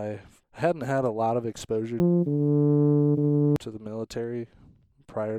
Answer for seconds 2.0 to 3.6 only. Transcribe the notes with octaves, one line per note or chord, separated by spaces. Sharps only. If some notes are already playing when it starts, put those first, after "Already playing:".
Already playing: F3
D3
D3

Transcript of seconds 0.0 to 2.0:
I hadn't had a lot of exposure